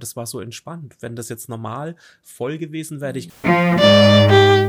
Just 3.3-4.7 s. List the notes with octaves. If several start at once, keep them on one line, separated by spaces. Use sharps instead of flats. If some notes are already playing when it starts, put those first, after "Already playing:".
F3
G#2 D5
G4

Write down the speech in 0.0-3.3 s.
das war so entspannt. Wenn das jetzt normal voll gewesen wäre, hätte ich mhm.